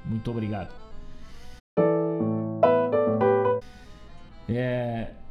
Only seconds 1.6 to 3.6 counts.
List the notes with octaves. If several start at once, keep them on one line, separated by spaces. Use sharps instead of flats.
E3 A4 D5
A2
B3 B4 E5
A4 D5
A2
G4 B4
B4